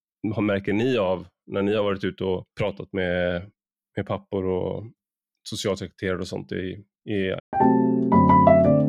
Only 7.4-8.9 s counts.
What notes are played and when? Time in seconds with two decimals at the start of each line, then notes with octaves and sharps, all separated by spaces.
7.53 G5
7.60 C3 F#3 A3 C4 A5
8.12 F#2 D3 A3 C4 B5
8.29 B5
8.47 E5
8.64 D3 A3 C4 D5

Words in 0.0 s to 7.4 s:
märker ni av när ni har varit ute och pratat med, med pappor och socialsekreterare och sånt i, i,